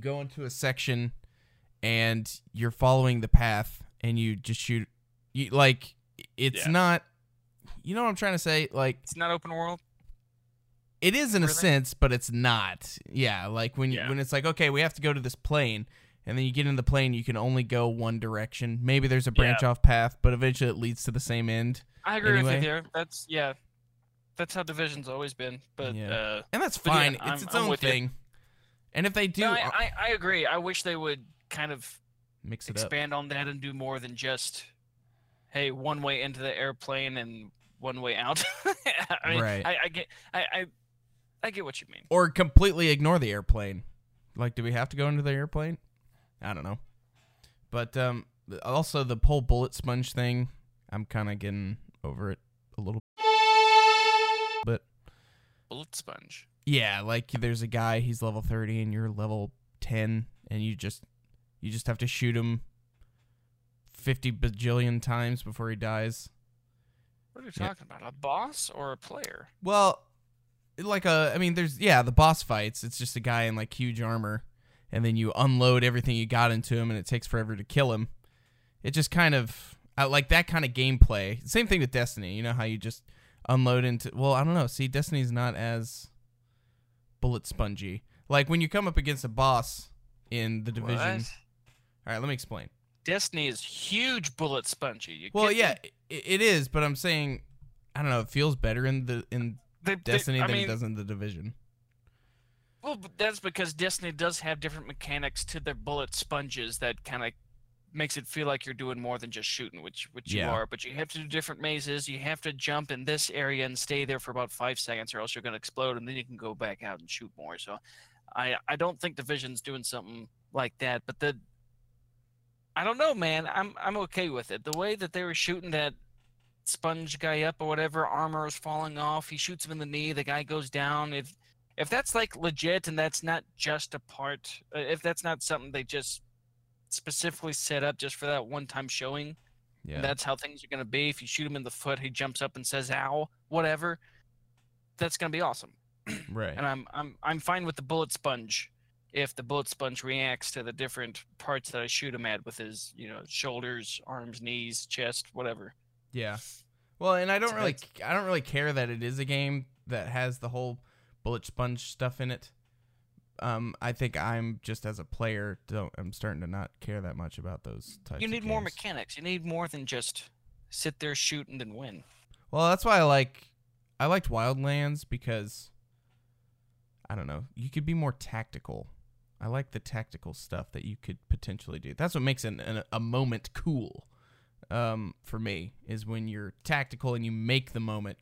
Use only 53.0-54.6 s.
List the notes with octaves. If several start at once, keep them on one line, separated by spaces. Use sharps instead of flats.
A4 A5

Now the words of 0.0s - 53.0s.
go into a section and you're following the path and you just shoot you like it's Yeah. not you know what I'm trying to say like It's not open world. it is in a sense but it's not yeah like when Yeah. when it's like okay we have to go to this plane and then you get in the plane you can only go one direction maybe there's a branch off path but eventually it leads to the same end I agree with you there. That's yeah. That's how division's always been. But Yeah. uh, and that's yeah, fine I'm- it's its own with you. thing and if they do no, I, I I agree. I wish they would kind of mix it up expand on that and do more than just hey one way into the airplane and one way out. I mean, Right. I, I get I, I I get what you mean. or completely ignore the airplane. Like, do we have to go into the airplane? I don't know. But um, also the whole bullet sponge thing, I'm kind of getting over it a little